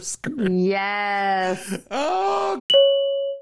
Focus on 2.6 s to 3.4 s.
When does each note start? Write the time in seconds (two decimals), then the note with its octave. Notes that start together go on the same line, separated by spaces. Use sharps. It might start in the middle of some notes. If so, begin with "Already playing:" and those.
2.70 C#5 F#7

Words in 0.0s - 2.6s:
skirt Yes. oh